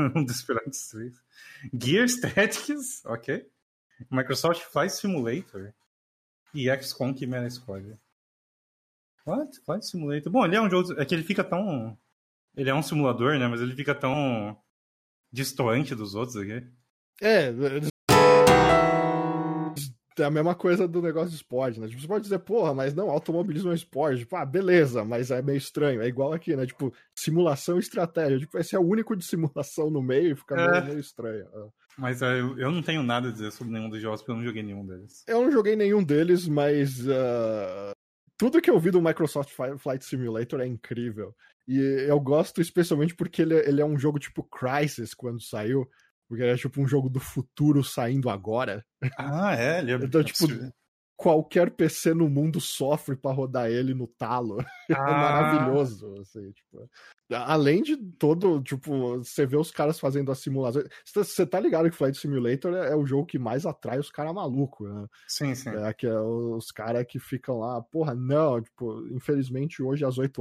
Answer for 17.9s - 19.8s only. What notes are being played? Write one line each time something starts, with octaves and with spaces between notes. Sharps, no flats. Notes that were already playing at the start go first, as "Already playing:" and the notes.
D3 G#3 A3 G#4 A4 B4
C2 D#3 E3 F#4
E5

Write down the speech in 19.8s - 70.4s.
é a mesma coisa do negócio de esporte, né? Tipo, você pode dizer, porra, mas não, automobilismo é esporte. Tipo, ah, beleza, mas é meio estranho. É igual aqui, né? Tipo, simulação e estratégia. Tipo, esse é o único de simulação no meio e fica é. meio, meio, estranho. É. Mas uh, eu não tenho nada a dizer sobre nenhum dos jogos, porque eu não joguei nenhum deles. Eu não joguei nenhum deles, mas uh, tudo que eu vi do Microsoft Flight Simulator é incrível. E eu gosto especialmente porque ele, é, ele é um jogo tipo Crisis quando saiu. Porque é tipo um jogo do futuro saindo agora. Ah, é? Ele é então, tipo, qualquer PC no mundo sofre para rodar ele no talo. É ah. É maravilhoso, assim, tipo. Além de todo, tipo, você vê os caras fazendo as simulações. Você tá ligado que Flight Simulator é, é o jogo que mais atrai os caras malucos, né? Sim, sim. É, que é os caras que ficam lá, porra, não, tipo, infelizmente hoje às 8